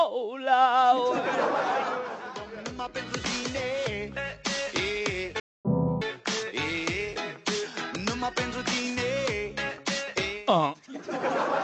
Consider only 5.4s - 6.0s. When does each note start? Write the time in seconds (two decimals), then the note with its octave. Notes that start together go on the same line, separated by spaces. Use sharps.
5.65 E2 C3 G3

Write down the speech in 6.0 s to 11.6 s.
嗯，